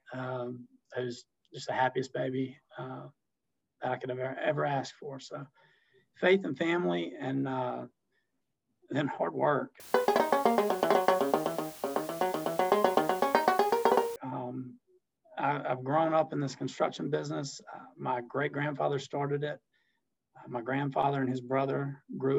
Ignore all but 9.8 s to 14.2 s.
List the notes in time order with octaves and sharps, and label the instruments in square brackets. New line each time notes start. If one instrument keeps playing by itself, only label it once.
[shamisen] B4
G#4
E4
D#4
C#4
A#3
G#3
F#3
E3
G#3
F#3
F#3
C#3
D#3
E3
D#3
C#3
D#3
E3
F#3
D#3
E3
F#3
G#3
F#3
D#3
F#3
C#4
D#4
F#4
G#4
A#4
A#4
B4
A#4